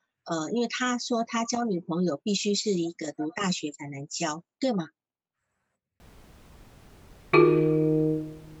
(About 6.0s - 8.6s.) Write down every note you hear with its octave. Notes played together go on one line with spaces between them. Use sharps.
D#3 F4 F#4 G#4